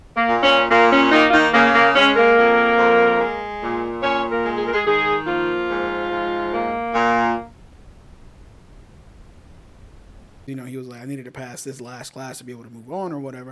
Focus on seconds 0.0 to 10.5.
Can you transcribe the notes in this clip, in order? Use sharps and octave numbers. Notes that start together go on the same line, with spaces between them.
A#3
A#2
C#4
A#2 A#3
C#4
D#3 A#3 D#4
F4
D#3 D#4
C#3 A#3
A#3
G#3 C#4
A#3 A#4
F2
F2
G#3
A#2
A#2 C#4 C#5
A#3 A#4
G#3
G#4
A#4
G#3 G#4
D#3 G#3 G#4
F3 A#3 F4
G#2
G#2
A#3
A#2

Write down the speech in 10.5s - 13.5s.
you know, he was like, I needed to pass this last class to be able to move on or whatever.